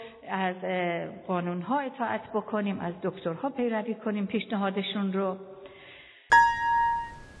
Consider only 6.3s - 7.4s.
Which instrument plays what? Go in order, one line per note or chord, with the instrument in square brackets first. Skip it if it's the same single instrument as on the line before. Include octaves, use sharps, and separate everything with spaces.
[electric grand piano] A#5 G#6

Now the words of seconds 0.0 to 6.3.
از قانونها اطاعت بکنیم از دکترها پیروی کنیم پیشنهادشون رو.